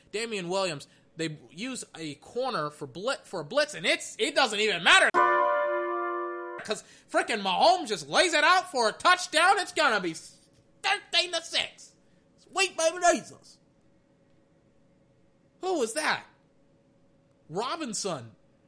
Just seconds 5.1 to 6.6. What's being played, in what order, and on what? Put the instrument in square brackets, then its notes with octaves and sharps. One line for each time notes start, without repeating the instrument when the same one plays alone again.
[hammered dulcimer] F4 B4 D5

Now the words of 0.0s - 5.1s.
Damien Williams. They use a corner for blitz for a blitz, and it's it doesn't even matter